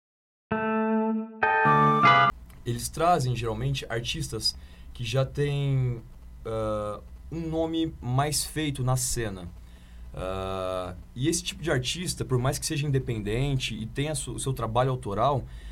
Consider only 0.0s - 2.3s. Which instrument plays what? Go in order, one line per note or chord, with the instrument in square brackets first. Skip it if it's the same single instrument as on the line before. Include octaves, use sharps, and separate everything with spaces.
[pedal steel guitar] A3
A4 D#5 G5
[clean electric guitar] D2 [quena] D6
[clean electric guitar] C2 G#4 B4 [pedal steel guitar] F5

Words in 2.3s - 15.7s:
Eles trazem geralmente artistas que já têm ah, um nome mais feito na cena. Ah, e esse tipo de artista, por mais que seja independente e tenha o seu trabalho autoral,